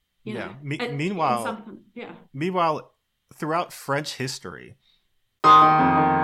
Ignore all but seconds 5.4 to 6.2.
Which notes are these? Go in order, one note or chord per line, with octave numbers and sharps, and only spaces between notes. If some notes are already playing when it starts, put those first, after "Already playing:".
D#3 C6 D#6
D#3
F2
D#3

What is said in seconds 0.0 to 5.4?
You Yeah. know. Me- meanwhile- yeah. meanwhile throughout french history